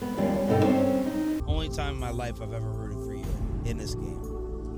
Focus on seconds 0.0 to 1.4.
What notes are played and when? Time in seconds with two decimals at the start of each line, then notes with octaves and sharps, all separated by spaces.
0.02 B3
0.17 D#2 F3 G3 C#4
0.47 G2 B2 A3 D#4 A4 G5
0.62 G3 C4 C#4 C5
1.06 D#4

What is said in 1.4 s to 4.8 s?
Only time in my life I've ever rooted for you in this game.